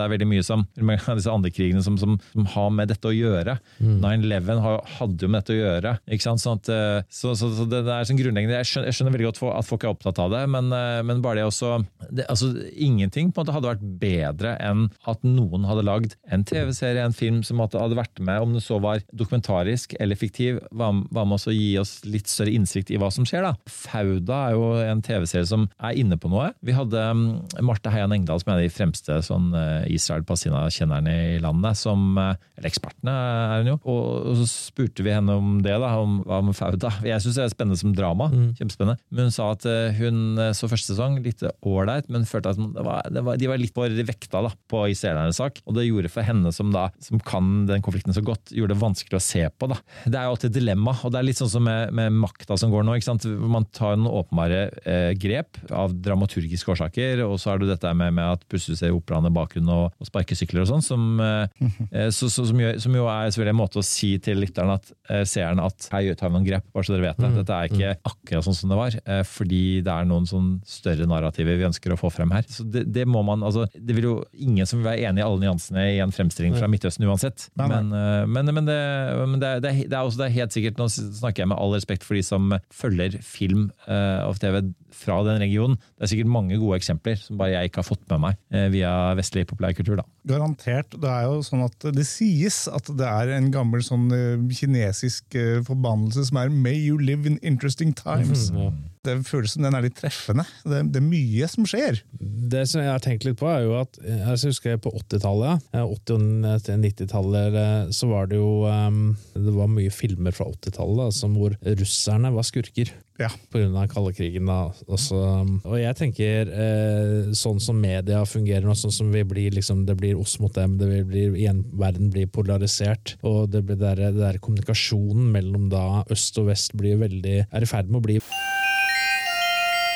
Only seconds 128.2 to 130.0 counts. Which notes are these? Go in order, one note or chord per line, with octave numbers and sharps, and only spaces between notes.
G5 F7
D#7
D#7
A#6
C7
D#7
F5 F7
G7
D#7
C7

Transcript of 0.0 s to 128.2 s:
er veldig mye som disse andre krigene som, som, som har med dette å gjøre. 9-11 hadde jo med dette å gjøre. ikke sant? Sånn at, eh, så, så, så det, det er sånn grunnleggende, jeg skjønner, jeg skjønner veldig godt at folk er opptatt av det, men, eh, men bare det også det, altså, Ingenting på en måte hadde vært bedre enn at noen hadde lagd en TV-serie, en film som hadde vært med, om det så var dokumentarisk eller fiktiv, hva med å gi oss litt større innsikt i hva som skjer. da. Fauda er jo en TV-serie som er inne på noe. Vi hadde um, Marte Heian Engdahl, som er en av de fremste sånn, uh, Israel-Palestina-kjennerne i landet, som, uh, eller ekspertene er hun jo, og, så spurte vi henne om det, da, om hva med Fauda. Jeg syns det er spennende som drama, kjempespennende. Men hun sa at uh, hun så første sesong litt ålreit, men følte at det var, det var, de var litt for vekta da, på israelernes sak. Og det gjorde for henne som, da, som kan den konflikten så godt, gjorde det vanskelig å se på. Da. Det er jo alltid et dilemma, og det er litt sånn som med, med makta som går nå. Man tar noen åpenbare eh, grep av dramaturgiske årsaker, og så har du dette med, med at plutselig ser operaen i bakgrunnen og, og sparkesykler og sånn, som, eh, eh, så, så, som, gjør, som jo er selvfølgelig en måte å si til lytteren at eh, seeren at her tar vi noen grep, bare så dere vet det. Dette er ikke akkurat sånn som det var, eh, fordi det er noen sånn større narrativer vi ønsker å få frem her. Så det, det må man, altså, det vil jo ingen som vil være enig i alle nyansene i en fremstilling fra Midtøsten uansett. Men, eh, men, men, det, men det, er- det, det er også det er helt sikkert, nå snakker jeg med all respekt for de som følger film eh, og TV fra den regionen. Det er sikkert mange gode eksempler som bare jeg ikke har fått med meg eh, via vestlig populærkultur. da. Garantert. Det er jo sånn at det sies at det er en gammel sånn eh, kinesisk eh, forbannelse som er 'May you live in interesting times'. Ja. Det føles som den er litt treffende. Det, det er mye som skjer. Det som jeg har tenkt litt på, er jo at eh, jeg husker på 80-tallet, eh, 80- og til 90-tallet, eh, så var det jo eh, Det var mye filmer fra 80-tallet som hvor russerne var skurker. Ja. På grunn av krigen. Da. Også, og jeg tenker eh, sånn som media fungerer nå, sånn som vi blir liksom, det blir oss mot dem, det blir, igjen, verden blir polarisert, og det, blir der, det der kommunikasjonen mellom da øst og vest blir veldig, er i ferd med å bli